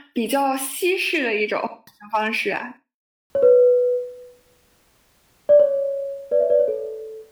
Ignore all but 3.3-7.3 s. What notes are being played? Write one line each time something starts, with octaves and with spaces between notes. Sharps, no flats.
C#5
B4
D5
C#5
B4 D5
C#5 E5
B4 D5
C#5
A4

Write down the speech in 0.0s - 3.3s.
比较西式的一种方式啊。